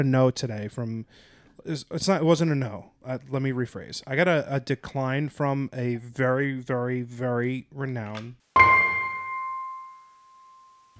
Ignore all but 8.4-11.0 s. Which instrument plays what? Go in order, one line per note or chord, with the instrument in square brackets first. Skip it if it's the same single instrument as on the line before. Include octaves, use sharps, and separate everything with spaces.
[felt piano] C6 C7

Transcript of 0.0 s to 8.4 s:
a no today from. It's it's not. It wasn't a no. Uh, let me rephrase. I got a, a decline from a very, very, very renowned